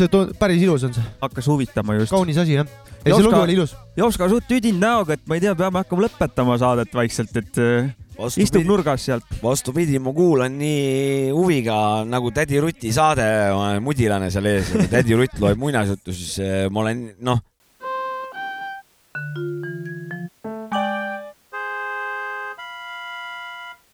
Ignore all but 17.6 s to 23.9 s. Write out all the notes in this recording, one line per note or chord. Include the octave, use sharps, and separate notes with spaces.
C5
G5
D3
F4
E3
G#6
F3
A3
G#3 D5 G5 G#5 D6 F#7
G#4 C5
F5 B5